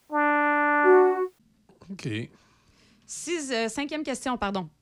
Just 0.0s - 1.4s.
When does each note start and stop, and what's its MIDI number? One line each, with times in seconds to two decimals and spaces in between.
0.12 1.22 62
0.83 1.23 66